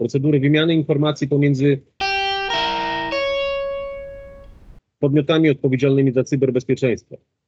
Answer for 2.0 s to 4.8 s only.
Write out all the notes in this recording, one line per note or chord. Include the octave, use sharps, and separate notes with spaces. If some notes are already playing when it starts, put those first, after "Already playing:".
G4
E4 A#4
C#5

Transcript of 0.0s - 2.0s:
procedury wymiany informacji pomiędzy